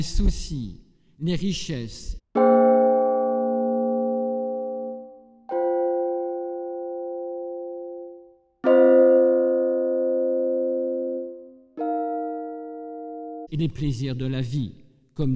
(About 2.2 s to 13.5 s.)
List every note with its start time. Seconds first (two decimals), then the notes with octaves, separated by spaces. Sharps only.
2.35 A#3 D4 G#4 C5 G5
5.49 F4 C5 G5
8.64 C4 F4 C5 D#5
11.77 D#4 A#4 F5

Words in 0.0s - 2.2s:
soucis, les richesses